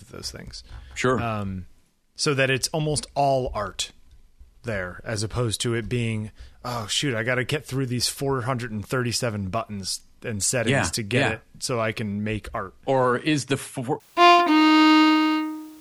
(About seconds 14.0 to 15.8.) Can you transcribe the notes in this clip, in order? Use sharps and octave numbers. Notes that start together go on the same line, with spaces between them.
F4
D#4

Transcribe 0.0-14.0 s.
of those things. sure. Um, so that it's almost all art there, as opposed to it being oh shoot, I got to get through these 437 buttons and settings Yeah, to get yeah. it so I can make art. or is the four,